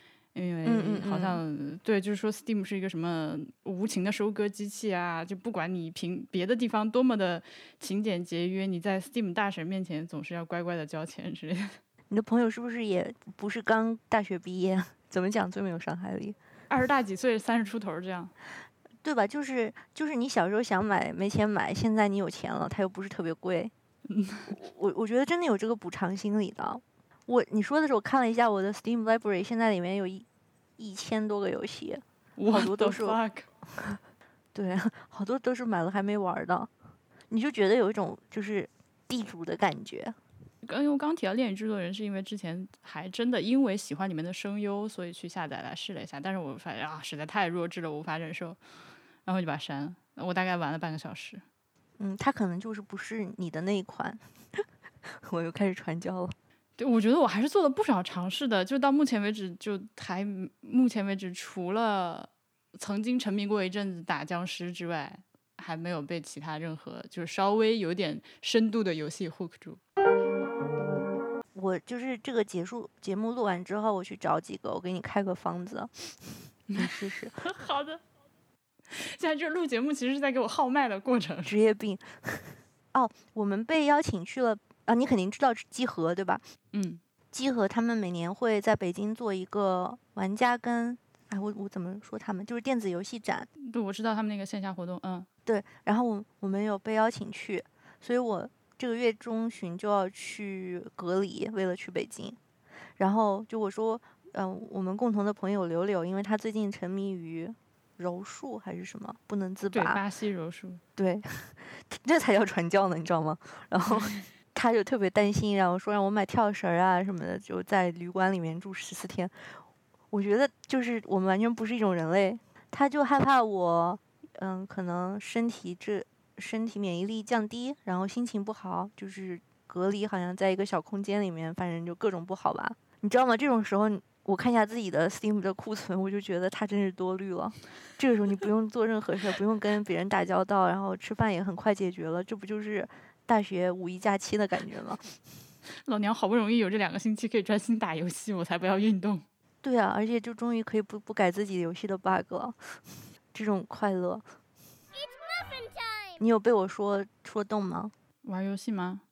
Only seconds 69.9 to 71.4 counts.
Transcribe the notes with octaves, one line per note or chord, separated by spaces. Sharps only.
G4
G3 A#4
C#4
A#3
D3
G3
C#4
A#3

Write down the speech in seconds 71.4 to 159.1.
我就是这个结束节目录完之后，我去找几个，我给你开个方子，你试试。好的。现在这录节目其实是在给我号脉的过程。职业病。哦，我们被邀请去了啊，你肯定知道集合对吧？嗯。集合他们每年会在北京做一个玩家跟哎，我我怎么说他们就是电子游戏展？对，我知道他们那个线下活动，嗯，对。然后我我们有被邀请去，所以我这个月中旬就要去隔离，为了去北京。然后就我说，嗯，我们共同的朋友柳柳，因为他最近沉迷于柔术还是什么，不能自拔。对巴西柔术。对，这才叫传教呢，你知道吗？然后。他就特别担心，然后说让我买跳绳啊什么的，就在旅馆里面住十四天。我觉得就是我们完全不是一种人类。他就害怕我，嗯，可能身体这身体免疫力降低，然后心情不好，就是隔离，好像在一个小空间里面，反正就各种不好吧。你知道吗？这种时候 我看一下自己的 Steam 的库存，我就觉得他真是多虑了。这个时候你不用做任何事，不用跟别人打交道，然后吃饭也很快解决了，这不就是？大学五一假期的感觉吗？老娘好不容易有这两个星期可以专心打游戏，我才不要运动。对啊，而且就终于可以不不改自己游戏的 bug 了，这种快乐。你有被我说说动吗？玩游戏吗？